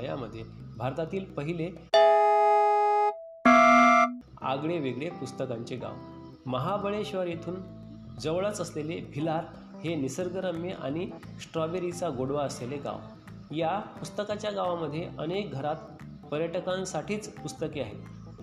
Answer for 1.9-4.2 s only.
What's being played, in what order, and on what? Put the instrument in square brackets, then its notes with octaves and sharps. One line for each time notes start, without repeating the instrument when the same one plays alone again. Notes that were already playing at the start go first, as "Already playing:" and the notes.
[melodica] G#4 [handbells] E5
[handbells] B3 [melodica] E5 F5 D6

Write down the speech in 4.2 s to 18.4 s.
आगळे वेगळे पुस्तकांचे गाव. महाबळेश्वर येथून जवळच असलेले भिलार हे निसर्गरम्य आणि स्ट्रॉबेरीचा गोडवा असलेले गाव. या पुस्तकाच्या गावामध्ये अनेक घरात पर्यटकांसाठीच पुस्तके आहेत.